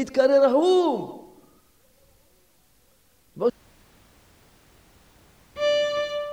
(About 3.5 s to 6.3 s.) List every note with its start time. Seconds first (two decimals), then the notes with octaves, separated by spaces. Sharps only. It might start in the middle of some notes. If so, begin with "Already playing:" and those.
5.58 D5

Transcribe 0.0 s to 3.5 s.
יתקרא רחום. ריבונו